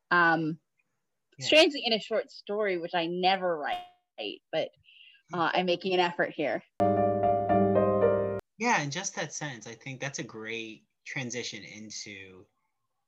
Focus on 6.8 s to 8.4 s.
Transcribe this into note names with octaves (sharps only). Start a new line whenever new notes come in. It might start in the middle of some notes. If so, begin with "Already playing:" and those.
Already playing: G#2 G3 D5 F5
D5 F5
D5 F5
G#2 G3 D5 F5
C5 D#5
A#4 D5